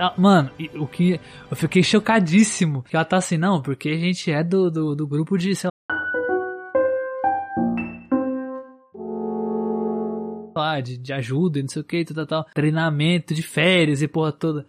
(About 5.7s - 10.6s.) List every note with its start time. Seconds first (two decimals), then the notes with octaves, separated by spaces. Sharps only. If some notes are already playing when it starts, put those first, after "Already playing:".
5.90 F#6
6.14 B4
6.29 F#4
6.75 C5
7.24 G5
7.57 A#1
7.77 E7
8.12 C4
8.95 F2 A3 F#4 G#4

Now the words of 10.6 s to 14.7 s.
lá, de, de ajuda e não sei o que, tal, tal, tal. Treinamento de férias e porra toda.